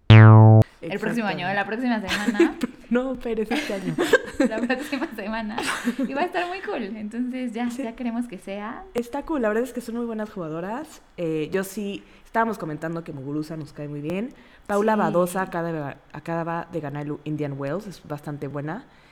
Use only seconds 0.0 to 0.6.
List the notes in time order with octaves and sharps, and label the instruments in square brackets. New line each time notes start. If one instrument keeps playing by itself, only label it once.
[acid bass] A2